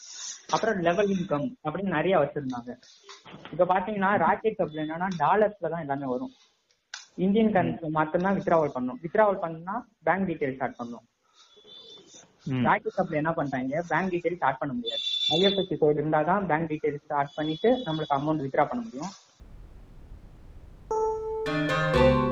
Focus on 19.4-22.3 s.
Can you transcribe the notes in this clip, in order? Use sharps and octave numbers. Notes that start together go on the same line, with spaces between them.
A4
D#3 D4 A6
D#3 C5
C#2 B3 F#4 G4 C5 A5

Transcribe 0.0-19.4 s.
அப்புறம் லெவல் இன்கம் அப்படின்னு நிறைய வச்சிருந்தாங்க. இப்ப பாத்தீங்கன்னா ராக்கெட் கப்ல என்னன்னா டாலர்ஸ்ல தான் எல்லாமே வரும். இந்தியன் கரன்சி மட்டும்தான் வித்ராவல் பண்ணும். வித்ராவல் பண்ணா பேங்க் டீடைல்ஸ் ஸ்டார்ட் பண்ணும். ராக்கெட் கப்ல என்ன பண்றாங்க? பேங்க் டீடைல்ஸ் ஸ்டார்ட் பண்ண முடியாது. ஐஎஃப்எஸ்சி கோட் இருந்தா தான் பேங்க் டீடைல்ஸ் ஸ்டார்ட் பண்ணிட்டு நம்மளுக்கு அமௌண்ட் வித்ரா பண்ண முடியும்.